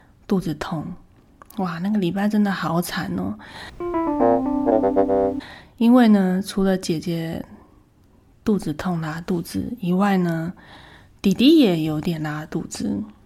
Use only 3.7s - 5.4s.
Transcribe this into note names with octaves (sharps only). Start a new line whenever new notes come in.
F4
E4
D4
A#2 C4
D4
A#2
A2
G2
G2
G2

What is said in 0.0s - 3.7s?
肚子痛，哇，那个礼拜真的好惨哦！